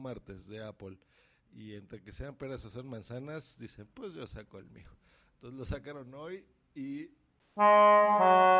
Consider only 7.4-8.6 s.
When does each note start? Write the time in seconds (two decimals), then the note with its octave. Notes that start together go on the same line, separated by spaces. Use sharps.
7.59 G#3
8.08 G#3
8.19 F#3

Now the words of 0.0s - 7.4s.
martes de Apple. Y entre que sean peras o sean manzanas dicen pues yo saco el mío entonces lo sacaron hoy y